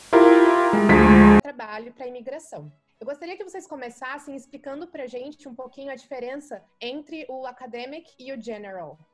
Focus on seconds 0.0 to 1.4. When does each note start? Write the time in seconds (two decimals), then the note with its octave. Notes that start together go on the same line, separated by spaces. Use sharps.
0.13 E4 F4 G4 A#4
0.73 G#3
0.89 D2 F3 G#3 B6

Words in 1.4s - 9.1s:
trabalho e para imigração. Eu gostaria que vocês começassem explicando para gente um pouquinho a diferença entre o academic e o general,